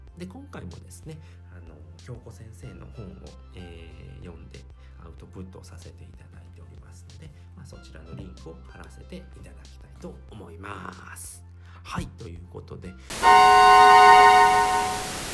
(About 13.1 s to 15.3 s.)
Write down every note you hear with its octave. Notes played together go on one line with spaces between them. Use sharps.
G#4 F#5 A#5 C6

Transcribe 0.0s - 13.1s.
で今回もですねあの京子先生の本を、えー、読んでアウトプットをさせていただいておりますので、まあ、そちらのリンクを貼らせていただきたいと思います。はいということで